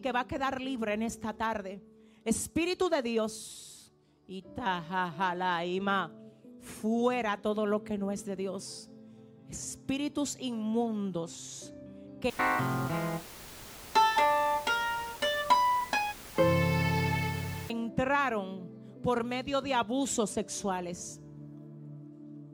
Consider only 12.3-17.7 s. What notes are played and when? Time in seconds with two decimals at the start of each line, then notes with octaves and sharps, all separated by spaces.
12.39 C4 D#4 F#4 G4 A4 C5
12.58 A2 C3 F3 F#3
12.90 E3 F3 G#3
13.95 A4
14.18 D4
14.67 A#4
15.22 D5
15.50 B5
15.93 G#5
16.38 F#2 C3 E3 A4 C5